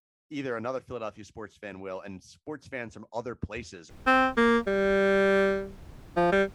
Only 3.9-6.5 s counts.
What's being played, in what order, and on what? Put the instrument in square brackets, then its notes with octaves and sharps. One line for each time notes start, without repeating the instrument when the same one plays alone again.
[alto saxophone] C4
A#3
G3
F3
G3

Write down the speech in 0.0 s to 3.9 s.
either another Philadelphia sports fan will, and sports fans from other places,